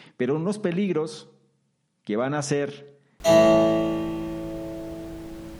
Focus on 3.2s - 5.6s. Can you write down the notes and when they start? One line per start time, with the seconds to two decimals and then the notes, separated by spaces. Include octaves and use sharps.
3.24 A2 E3 G3 E4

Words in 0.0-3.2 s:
Pero unos peligros que van a ser